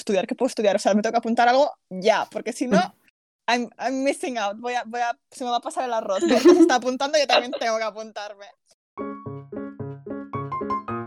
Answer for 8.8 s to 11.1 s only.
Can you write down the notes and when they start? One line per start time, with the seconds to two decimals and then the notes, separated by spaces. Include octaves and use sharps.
8.98 G#3 C#4 C#6
9.26 C#3
9.52 G#3 C#4
9.79 C#3
10.06 G#3 C#4
10.33 C#3 C#6
10.52 C6
10.61 G#3 C#4
10.70 C6
10.88 A#2 D#6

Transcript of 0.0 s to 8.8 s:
estudiar, que puedo estudiar. O sea, me toca apuntar algo ya, porque si no, I'm, I'm missing out. Voy a, voy a, se me va a pasar el arroz. Berta se está apuntando, yo también tengo que apuntarme.